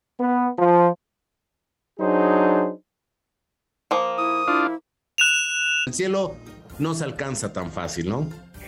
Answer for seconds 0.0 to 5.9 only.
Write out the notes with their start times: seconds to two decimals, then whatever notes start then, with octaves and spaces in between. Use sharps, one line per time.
0.20 B3
0.58 F3
2.00 F#3 D4 D#4 G#4 C5
3.91 F3 A#3
4.18 E4 D#6
4.48 D4 E4 F4
5.18 F#6 E7 F7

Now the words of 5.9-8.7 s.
El cielo no se alcanza tan fácil, ¿no?